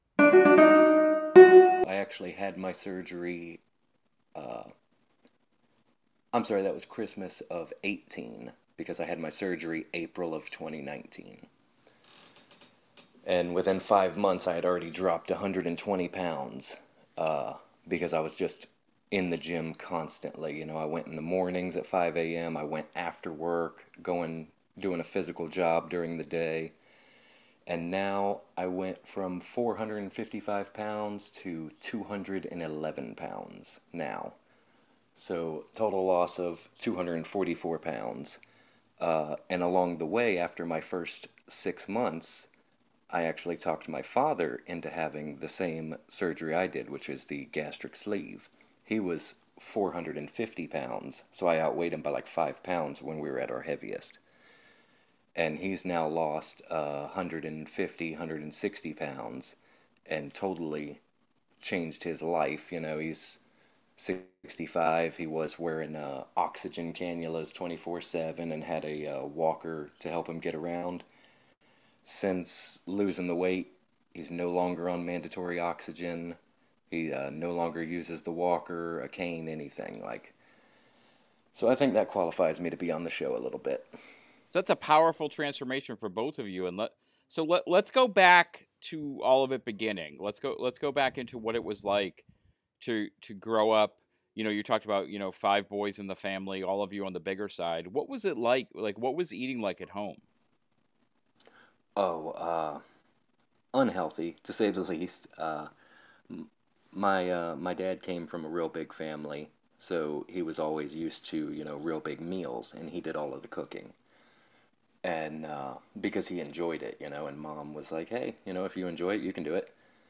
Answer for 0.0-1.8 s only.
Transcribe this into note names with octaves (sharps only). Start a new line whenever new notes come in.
D4
F#4
D4
D#4
F#4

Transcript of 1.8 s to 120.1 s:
I actually had my surgery. Uh, I'm sorry, that was Christmas of 18 because I had my surgery April of 2019. And within five months, I had already dropped 120 pounds uh, because I was just in the gym constantly. You know, I went in the mornings at 5 a.m., I went after work, going, doing a physical job during the day. and now I went from 455 pounds to 211 pounds now. So, total loss of 244 pounds. Uh, and along the way, after my first six months, I actually talked my father into having the same surgery I did, which is the gastric sleeve. He was 450 pounds, so I outweighed him by like five pounds when we were at our heaviest. And he's now lost uh, 150, 160 pounds and totally changed his life. You know, he's 65. He was wearing uh, oxygen cannulas 24 7 and had a uh, walker to help him get around since losing the weight, he's no longer on mandatory oxygen. He uh, no longer uses the walker, a cane, anything like. So I think that qualifies me to be on the show a little bit. So that's a powerful transformation for both of you. And let so let let's go back to all of it beginning. Let's go let's go back into what it was like to to grow up. You know, you talked about you know five boys in the family, all of you on the bigger side. What was it like? Like, what was eating like at home? Oh, uh, unhealthy to say the least. Uh, my uh, my dad came from a real big family, so he was always used to you know real big meals, and he did all of the cooking. And uh, because he enjoyed it, you know, and mom was like, "Hey, you know, if you enjoy it, you can do it."